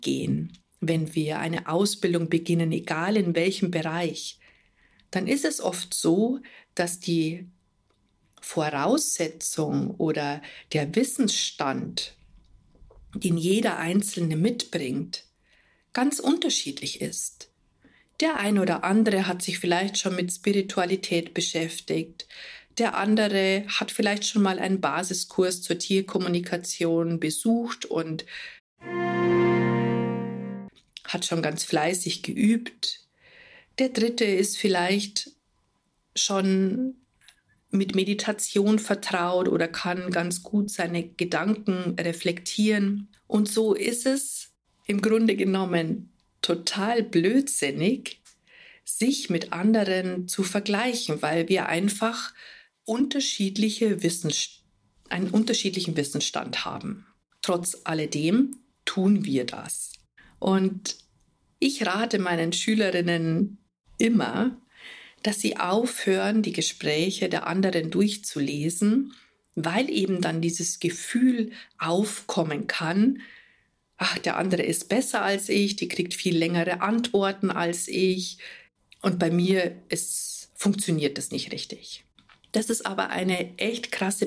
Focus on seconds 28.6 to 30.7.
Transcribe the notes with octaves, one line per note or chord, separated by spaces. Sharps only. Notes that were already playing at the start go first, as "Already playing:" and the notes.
C3 G3 A#3 F4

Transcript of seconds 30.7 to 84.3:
hat schon ganz fleißig geübt. Der dritte ist vielleicht schon mit Meditation vertraut oder kann ganz gut seine Gedanken reflektieren. Und so ist es im Grunde genommen total blödsinnig, sich mit anderen zu vergleichen, weil wir einfach unterschiedliche Wissens einen unterschiedlichen Wissensstand haben. Trotz alledem tun wir das. Und ich rate meinen Schülerinnen immer, dass sie aufhören, die Gespräche der anderen durchzulesen, weil eben dann dieses Gefühl aufkommen kann, ach, der andere ist besser als ich, die kriegt viel längere Antworten als ich und bei mir ist, funktioniert das nicht richtig. Das ist aber eine echt krasse